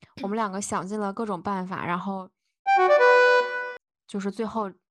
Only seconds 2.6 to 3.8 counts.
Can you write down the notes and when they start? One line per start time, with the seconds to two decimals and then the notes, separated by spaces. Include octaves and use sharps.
2.67 G5
2.78 F#4
2.89 D5
3.00 B4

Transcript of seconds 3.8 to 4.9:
就是最后